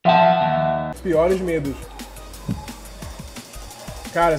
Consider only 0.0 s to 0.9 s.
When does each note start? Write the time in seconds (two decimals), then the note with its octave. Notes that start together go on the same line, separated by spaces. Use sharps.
0.05 F3 E5 F#5 A5
0.41 D#2